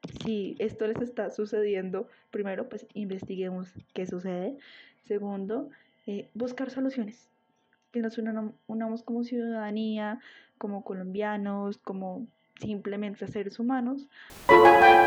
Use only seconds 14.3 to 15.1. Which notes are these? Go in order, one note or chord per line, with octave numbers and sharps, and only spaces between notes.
F4 A4 C#5 B5
G#5
G5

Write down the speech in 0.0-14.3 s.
si esto les está sucediendo, primero, pues investiguemos qué sucede. Segundo, eh, buscar soluciones. Que nos unamos como ciudadanía, como colombianos, como simplemente seres humanos,